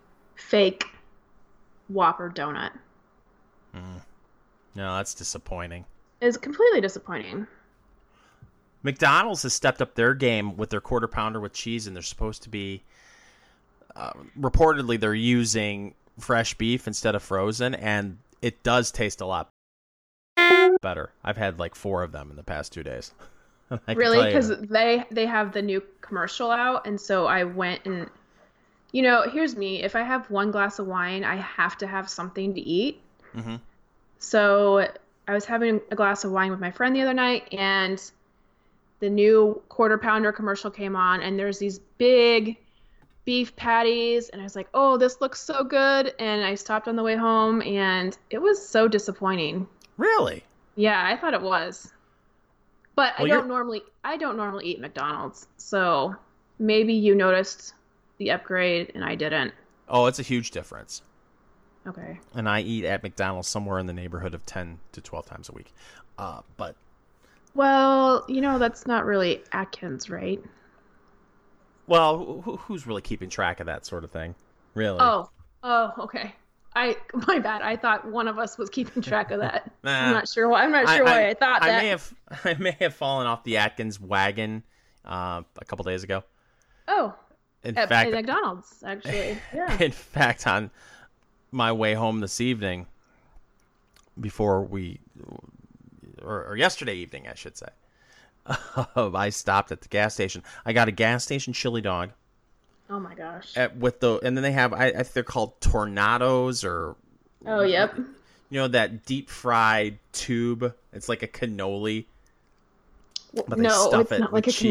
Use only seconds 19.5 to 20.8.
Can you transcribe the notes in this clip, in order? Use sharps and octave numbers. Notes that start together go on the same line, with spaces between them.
F4
F#4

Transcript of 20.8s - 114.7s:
better. I've had like four of them in the past two days. Really because they they have the new commercial out and so i went and you know here's me if i have one glass of wine i have to have something to eat Mhm. so i was having a glass of wine with my friend the other night and the new quarter pounder commercial came on and there's these big beef patties and i was like oh this looks so good and i stopped on the way home and it was so disappointing really. yeah, I thought it was. But Well, I you're- don't normally I don't normally eat McDonald's. So maybe you noticed the upgrade and I didn't. Oh, it's a huge difference. Okay. and I eat at McDonald's somewhere in the neighborhood of 10 to 12 times a week. Uh, but Well, you know that's not really Atkins, right? Well, who, who's really keeping track of that sort of thing? Really? Oh. Oh, okay. I my bad. I thought one of us was keeping track of that. Nah. I'm not sure why. I'm not sure why I, thought I that. may have I may have fallen off the Atkins wagon uh, a couple days ago. oh, In at, fact, at McDonald's actually. Yeah. in fact, on my way home this evening, before we, or, or yesterday evening, I should say, I stopped at the gas station. I got a gas station chili dog Oh my gosh. at, with the, and then they have I, I think they're called tornadoes or Oh yep. you know that deep fried tube. It's like a cannoli But they no, stuff it's it not like a cheese.